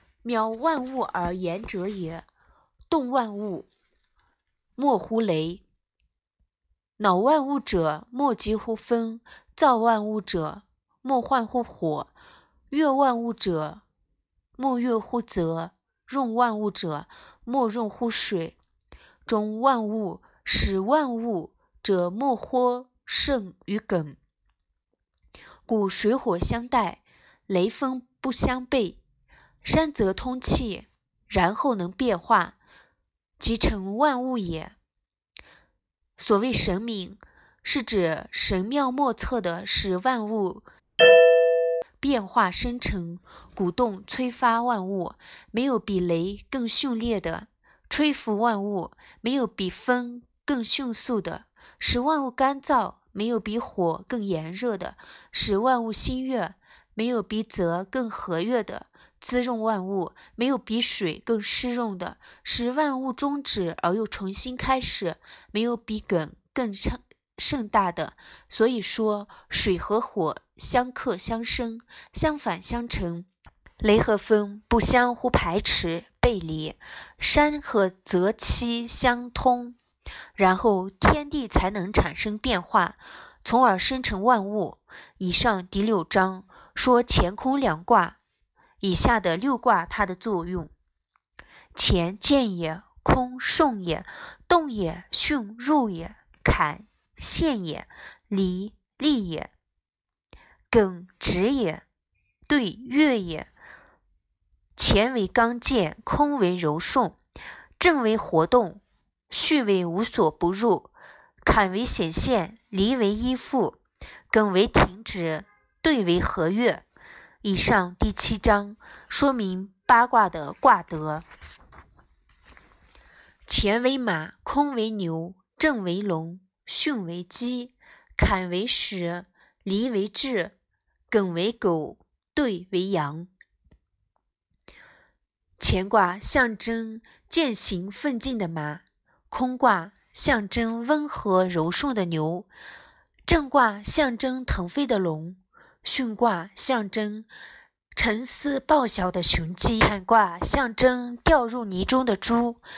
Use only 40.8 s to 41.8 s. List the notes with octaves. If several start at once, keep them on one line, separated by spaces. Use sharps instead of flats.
B4 E5 A6 E7 G7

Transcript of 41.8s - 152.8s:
变化生成、鼓动催发万物。没有比雷更迅烈的吹拂万物，没有比风更迅速的使万物干燥，没有比火更炎热的使万物新悦，没有比泽更和悦的滋润万物，没有比水更湿润的使万物终止而又重新开始，没有比艮更盛。盛大的，所以说水和火相克相生，相反相成；雷和风不相互排斥背离，山和泽气相通，然后天地才能产生变化，从而生成万物。以上第六章说乾坤两卦，以下的六卦它的作用：乾见也，坤顺也，动也，巽入也，坎。陷也，离利也，艮直也，兑月也。乾为刚健，空为柔顺，正为活动，巽为无所不入，坎为显现，离为依附，艮为停止，兑为和悦。以上第七章说明八卦的卦德。乾为马，坤为牛，正为龙。巽为鸡，坎为豕，离为雉，艮为狗，兑为羊。乾卦象征践行奋进的马，坤卦象征温和柔顺的牛，震卦象征腾飞的龙，巽卦象征。沉思报晓的雄鸡，坎卦象征掉入泥中的猪，